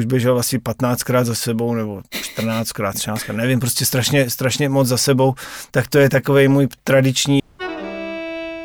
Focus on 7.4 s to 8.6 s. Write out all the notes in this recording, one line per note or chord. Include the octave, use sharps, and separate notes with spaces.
F#2 F#4
E4
D#4
G3 E4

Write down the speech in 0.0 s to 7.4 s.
běžel asi 15krát za sebou, nebo 14krát, 13 nevím, prostě strašně, strašně moc za sebou, tak to je takový můj tradiční